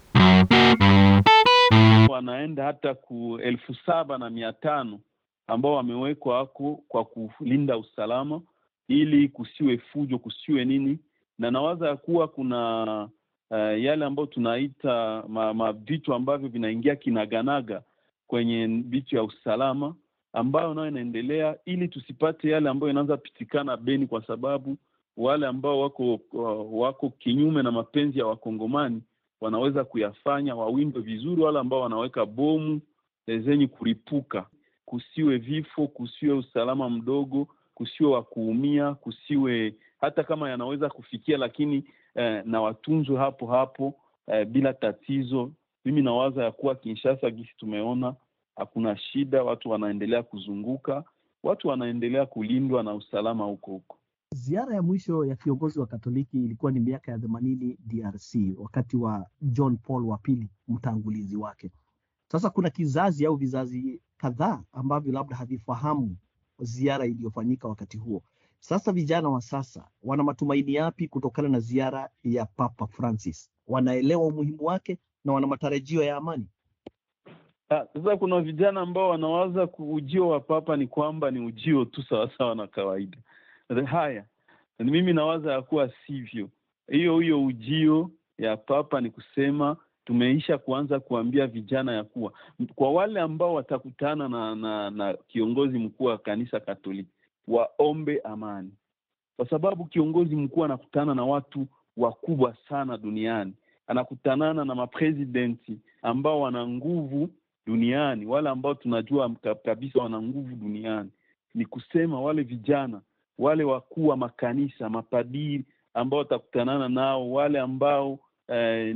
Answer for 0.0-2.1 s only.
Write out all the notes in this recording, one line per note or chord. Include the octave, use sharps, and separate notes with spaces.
C2 F#2
A#3 F#4
G2
A4
B4
A2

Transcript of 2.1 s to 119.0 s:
wanaenda hata ku elfu saba na mia tano ambao wamewekwa hako kwa kulinda usalama ili kusiwe fujo kusiwe nini. Na nawaza ya kuwa kuna uh, yale ambayo tunaita mavitu ma ambavyo vinaingia kinaganaga kwenye vitu ya usalama ambayo nayo inaendelea ili tusipate yale ambayo inaanza pitikana Beni kwa sababu wale ambao wako wako kinyume na mapenzi ya wakongomani wanaweza kuyafanya wawindwe vizuri wale ambao wanaweka bomu zenye kuripuka kusiwe vifo kusiwe usalama mdogo kusiwe wa kuumia kusiwe hata kama yanaweza kufikia lakini eh, na watunzwe hapo hapo eh, bila tatizo. Mimi nawaza ya kuwa Kinshasa gisi tumeona hakuna shida watu wanaendelea kuzunguka watu wanaendelea kulindwa na usalama huko huko Ziara ya mwisho ya kiongozi wa Katoliki ilikuwa ni miaka ya themanini DRC, wakati wa John Paul wa pili, mtangulizi wake. Sasa kuna kizazi au vizazi kadhaa ambavyo labda havifahamu ziara iliyofanyika wakati huo. Sasa vijana wa sasa wana matumaini yapi kutokana na ziara ya Papa Francis? Wanaelewa umuhimu wake na wana matarajio ya amani? Sasa kuna vijana ambao wanawaza ujio wa papa ni kwamba ni ujio tu sawasawa na kawaida. Haya, mimi nawaza ya kuwa sivyo. Hiyo hiyo ujio ya papa ni kusema tumeisha kuanza kuambia vijana ya kuwa kwa wale ambao watakutana na, na, na kiongozi mkuu wa kanisa Katoliki waombe amani, kwa sababu kiongozi mkuu anakutana na watu wakubwa sana duniani, anakutanana na mapresidenti ambao wana nguvu duniani, wale ambao tunajua kabisa wana nguvu duniani. Ni kusema wale vijana wale wakuu wa makanisa, mapadiri ambao watakutanana nao, wale ambao eh,